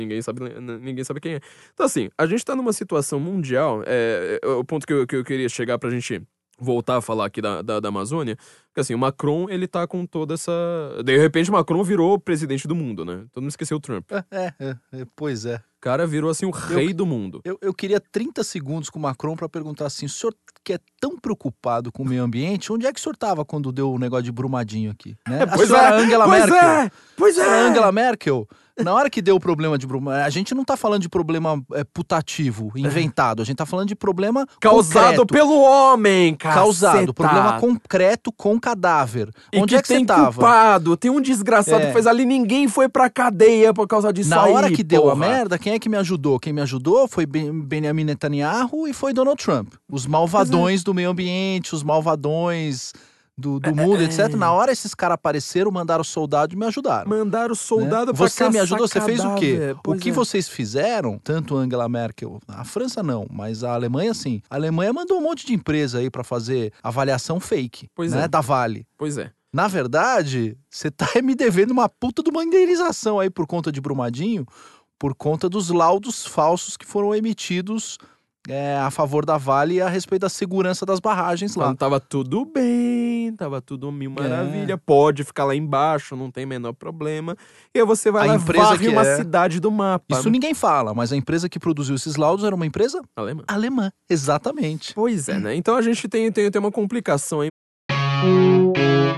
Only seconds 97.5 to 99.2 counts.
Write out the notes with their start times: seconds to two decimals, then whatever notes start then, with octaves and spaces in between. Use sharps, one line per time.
97.91 C#3
98.23 F#3
98.77 C#3 E3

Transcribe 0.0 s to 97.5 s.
Ninguém, sabe, ninguém sabe quem é. Então, assim, a gente tá numa situação mundial. É, é, o ponto que eu, que eu queria chegar pra gente voltar a falar aqui da, da, da Amazônia, porque assim, o Macron, ele tá com toda essa... De repente o Macron virou presidente do mundo, né? Todo mundo esqueceu o Trump. É, é, é, pois é. Cara virou, assim, o rei do mundo. Eu, eu queria 30 segundos com o Macron para perguntar assim: o senhor que é tão preocupado com o meio ambiente, onde é que o senhor estava quando deu o negócio de Brumadinho aqui? Né? a Pois senhora é, Angela pois Merkel. é, pois é. Angela Merkel, na hora que deu o problema de Brumadinho, a gente não tá falando de problema é, putativo, inventado, a gente tá falando de problema Causado concreto, pelo homem, cara. causado, problema concreto com cadáver. E onde é que tem você tava? culpado, tem um desgraçado É. que fez ali, ninguém foi pra cadeia por causa disso Na aí, hora que deu a porra. merda, quem é que me ajudou? Quem me ajudou foi Ben- Benjamin Netanyahu e foi Donald Trump. Os malvadões é. do meio ambiente, os malvadões do, do mundo, é. etc. Na hora esses caras apareceram, mandaram soldado e me ajudaram. Mandaram soldado né? pra Você me ajudou, você fez o quê? O que é. vocês fizeram, tanto Angela Merkel, a França não, mas a Alemanha sim. A Alemanha mandou um monte de empresa aí pra fazer avaliação fake, Pois né, é. da Vale. Pois é. Na verdade, você tá me devendo uma puta de uma indenização aí por conta de Brumadinho, por conta dos laudos falsos que foram emitidos é, a favor da Vale a respeito da segurança das barragens lá. Quando tava tudo bem, tava tudo mil É. maravilha, pode ficar lá embaixo, não tem menor problema. E aí você vai A lá empresa que uma é- cidade do mapa. Isso ninguém fala, mas a empresa que produziu esses laudos era uma empresa Alemã. alemã. Exatamente. Pois é, né? Então a gente tem, tem, tem uma complicação aí.